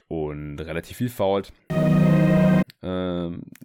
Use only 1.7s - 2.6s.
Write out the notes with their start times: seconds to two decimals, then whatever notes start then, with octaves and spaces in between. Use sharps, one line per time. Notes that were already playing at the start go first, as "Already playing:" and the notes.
Already playing: E2 D#3 F#3 D#5
1.94 C5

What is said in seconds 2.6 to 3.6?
Ähm,